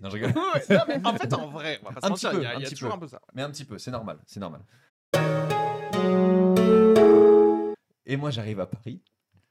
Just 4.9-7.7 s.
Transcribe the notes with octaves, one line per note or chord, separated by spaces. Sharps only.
D#3 F#4 C#5
G#4
F#3 G#3
A3
E4 F#4 G#4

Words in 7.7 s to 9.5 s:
Et moi, j'arrive à Paris.